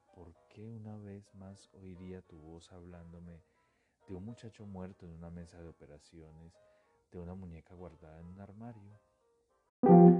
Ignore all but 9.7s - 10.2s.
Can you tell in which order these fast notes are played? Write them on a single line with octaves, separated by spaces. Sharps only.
B3 G4 F3 F4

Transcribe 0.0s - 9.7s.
¿Por qué una vez más oiría tu voz hablándome de un muchacho muerto en una mesa de operaciones, de una muñeca guardada en un armario?